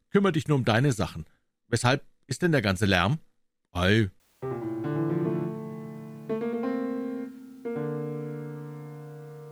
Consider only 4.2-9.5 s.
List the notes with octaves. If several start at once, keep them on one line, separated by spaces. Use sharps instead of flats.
C3
A#2
A2
D3
E3
F3
A3
A3
A#3
A#3
C4
A#3
D3